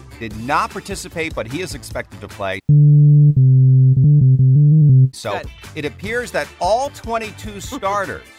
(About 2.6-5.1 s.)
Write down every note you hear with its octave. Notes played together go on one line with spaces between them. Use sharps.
D3
C3
C3
D3
C3
C3
D3
D#3
D3
C3